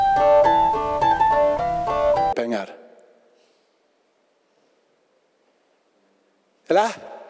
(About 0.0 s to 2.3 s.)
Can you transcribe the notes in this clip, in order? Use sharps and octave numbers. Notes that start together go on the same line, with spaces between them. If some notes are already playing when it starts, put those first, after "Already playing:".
Already playing: G5
A3 D4
E3 A5
A3 D4
E3 A5
G5
A5
A3 D4
E3 F5
A3 D4
E3 G5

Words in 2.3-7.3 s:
pengar. Eller?